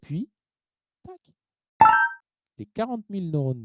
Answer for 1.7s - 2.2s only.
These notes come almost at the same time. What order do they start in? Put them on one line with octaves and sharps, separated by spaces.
A5 E6 A#5 G6